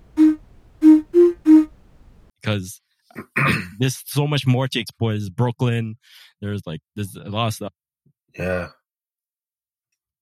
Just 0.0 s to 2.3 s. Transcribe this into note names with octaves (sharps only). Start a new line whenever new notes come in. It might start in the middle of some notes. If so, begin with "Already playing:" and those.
D#4
D#4
F4
D#4